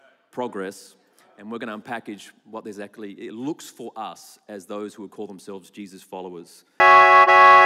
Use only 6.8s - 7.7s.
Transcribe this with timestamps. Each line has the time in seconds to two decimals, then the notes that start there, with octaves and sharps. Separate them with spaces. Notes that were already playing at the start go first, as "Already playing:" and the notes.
Already playing: F#4 C#5 E5 G#5
7.27 F#4 C#5 E5 G#5